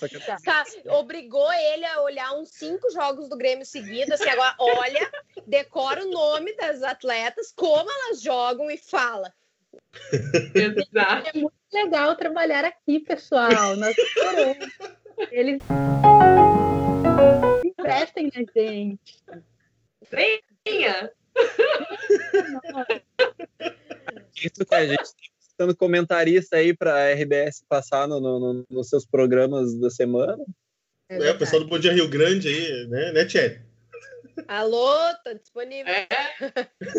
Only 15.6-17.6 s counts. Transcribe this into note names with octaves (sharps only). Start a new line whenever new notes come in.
C#3
C#2
C#3 G#4 G#5
F#2 F#4 F#5
E3 G#4 G#5
F#2
C#3
F#2
B2 E4 E5
C#4 C#5
B2
B4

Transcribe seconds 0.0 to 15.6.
só que Tá, obrigou ele a olhar uns cinco jogos do Grêmio seguidos, assim, agora olha, decora o nome das atletas, como elas jogam e fala. Exato. É muito legal trabalhar aqui, pessoal. Nós. Eles